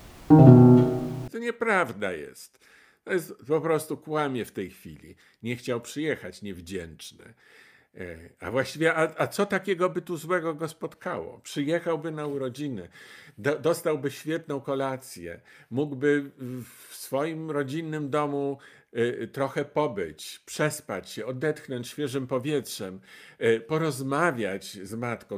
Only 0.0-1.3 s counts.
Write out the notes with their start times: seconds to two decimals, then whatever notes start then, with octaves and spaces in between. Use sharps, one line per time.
0.30 D#3
0.39 C3
0.47 B2